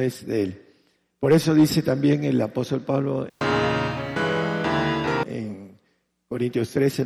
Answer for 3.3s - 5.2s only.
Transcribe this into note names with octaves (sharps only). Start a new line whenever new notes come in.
E2 A#2 C#3 D#4 C6
C#4
G2 E3 G#3 F#6
D#2 D3 E4 B5
D#2 C3 A#4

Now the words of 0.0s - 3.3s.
es de él. Por eso dice también el apóstol Pablo